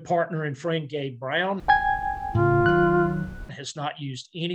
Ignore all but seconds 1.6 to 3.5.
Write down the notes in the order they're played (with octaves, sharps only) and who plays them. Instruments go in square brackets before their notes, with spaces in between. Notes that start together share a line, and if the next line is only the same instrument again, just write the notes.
[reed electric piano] G5 G#5 G#6
[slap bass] A2 C#3 [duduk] F4
[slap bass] D#3 F#3 [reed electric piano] F#6